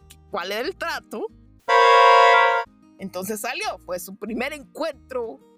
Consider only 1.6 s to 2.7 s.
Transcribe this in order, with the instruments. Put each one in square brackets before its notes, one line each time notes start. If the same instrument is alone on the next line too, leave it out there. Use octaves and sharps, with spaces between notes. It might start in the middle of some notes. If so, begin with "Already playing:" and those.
[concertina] A#4 C5 C#5 F5 B5